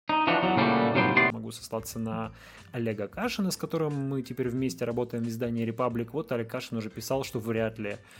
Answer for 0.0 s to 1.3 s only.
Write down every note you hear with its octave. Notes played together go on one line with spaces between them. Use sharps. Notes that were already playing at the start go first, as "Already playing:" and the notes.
D#4
E3 F3 D4 F#4
E2 F#3
A#2 C#3 G3 A3 F#4
C2 G#2 F#3 B3 C5 G5
D#2 C3 B3 D5 C6